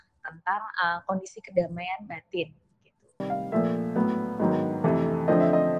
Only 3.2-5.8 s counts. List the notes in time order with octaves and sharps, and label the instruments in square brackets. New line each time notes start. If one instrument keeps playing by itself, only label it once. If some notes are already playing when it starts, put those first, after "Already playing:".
Already playing: [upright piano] C3 D#3 G3
F5
A#2 F3 A3 E5
A2 F#3 B3
G#2 D#3 F#3 B3
F2 C3 E3 A3
D3 F3 A3 C4 D#5
E5
D#5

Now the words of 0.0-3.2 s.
tentang uh, kondisi kedamaian batin gitu.